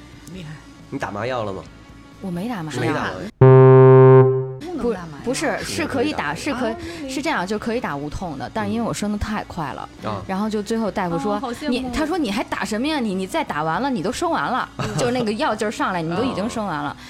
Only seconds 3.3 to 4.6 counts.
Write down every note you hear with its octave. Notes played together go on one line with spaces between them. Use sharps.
C3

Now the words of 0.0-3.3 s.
厉害，你打麻药了吗？我没打麻没打药。